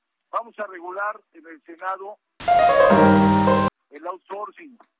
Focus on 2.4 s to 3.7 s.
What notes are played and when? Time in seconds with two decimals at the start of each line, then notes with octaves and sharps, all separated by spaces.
2.48 F5
2.59 D#5
2.69 C#5
2.80 C5
2.90 G2 D#3 G3 A#4
3.47 C5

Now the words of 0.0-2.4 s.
vamos a regular en el Senado